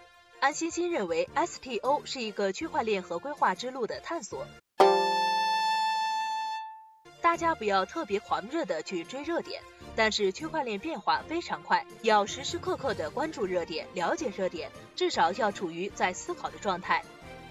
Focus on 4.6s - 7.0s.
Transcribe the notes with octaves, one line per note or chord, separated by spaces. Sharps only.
F3 G3 G4 A5